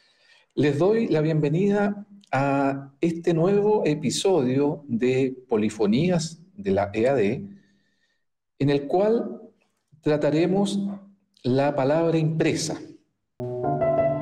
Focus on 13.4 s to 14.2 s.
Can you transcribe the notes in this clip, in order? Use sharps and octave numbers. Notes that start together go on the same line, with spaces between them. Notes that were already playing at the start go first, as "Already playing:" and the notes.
Already playing: B2
D3 F5
E5
E5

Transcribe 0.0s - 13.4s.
Les doy la bienvenida a este nuevo episodio de Polifonías de la EAD, en el cual trataremos la palabra impresa.